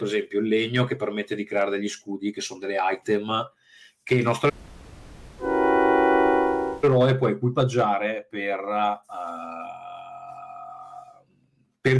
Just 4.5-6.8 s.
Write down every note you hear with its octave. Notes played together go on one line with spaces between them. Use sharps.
C#4 E4 F#4 G4 A#4 B4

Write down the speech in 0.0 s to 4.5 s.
per esempio il legno che permette di creare degli scudi, che sono delle item che il nostro